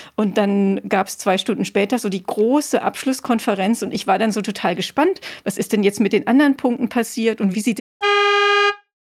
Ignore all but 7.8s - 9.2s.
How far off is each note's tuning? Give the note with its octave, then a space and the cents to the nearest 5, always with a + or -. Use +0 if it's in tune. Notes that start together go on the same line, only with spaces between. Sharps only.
G#4 -30 G5 +40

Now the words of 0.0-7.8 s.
Und dann gab es zwei Stunden später so die große Abschlusskonferenz und ich war dann so total gespannt, was ist denn jetzt mit den anderen Punkten passiert und wie sieht